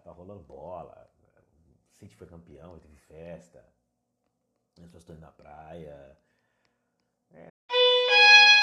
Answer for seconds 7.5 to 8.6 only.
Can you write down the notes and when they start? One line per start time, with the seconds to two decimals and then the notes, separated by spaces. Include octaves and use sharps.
7.70 B4
8.10 G#5